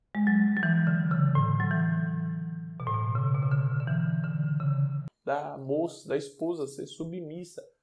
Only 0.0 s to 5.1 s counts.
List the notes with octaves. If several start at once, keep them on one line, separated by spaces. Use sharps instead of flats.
G#3
F#3
F#3
E3
D3
C#3
A2
F#3
E3
B2
A2
B2
C#3
B2
C#3
D3
D3
E3
D3
C#3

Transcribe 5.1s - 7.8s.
da moça, da esposa ser submissa